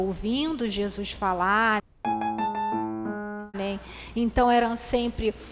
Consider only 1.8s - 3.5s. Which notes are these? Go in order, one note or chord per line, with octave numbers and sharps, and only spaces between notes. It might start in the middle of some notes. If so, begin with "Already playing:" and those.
A2 G#5
G#5
G#3 A5
A5
A2
G#3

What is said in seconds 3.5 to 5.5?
né? Então eram sempre